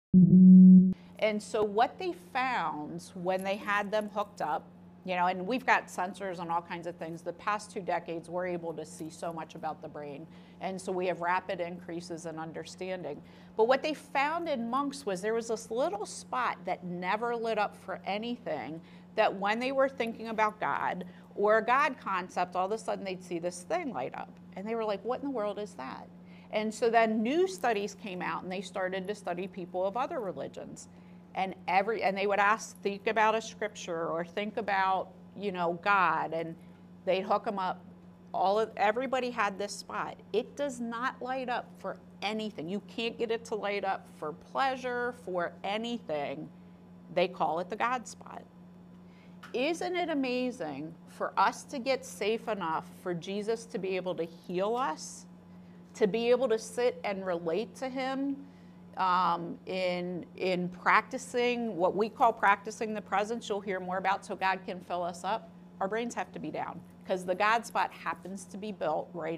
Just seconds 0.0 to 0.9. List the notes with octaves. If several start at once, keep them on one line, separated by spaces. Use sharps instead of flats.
F#3
E3
F#3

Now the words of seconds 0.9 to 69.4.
And so, what they found when they had them hooked up you know, and we've got sensors and all kinds of things. The past two decades, we're able to see so much about the brain. And so we have rapid increases in understanding. But what they found in monks was there was this little spot that never lit up for anything that when they were thinking about God or a God concept, all of a sudden they'd see this thing light up. And they were like, what in the world is that? And so then new studies came out and they started to study people of other religions and every and they would ask think about a scripture or think about you know god and they'd hook them up. All of everybody had this spot. It does not light up for anything. You can't get it to light up for pleasure for anything. They call it the god spot. Isn't it amazing for us to get safe enough for jesus to be able to heal us to be able to sit and relate to him um, in, in practicing what we call practicing the presence, you'll hear more about so God can fill us up. Our brains have to be down because the God spot happens to be built right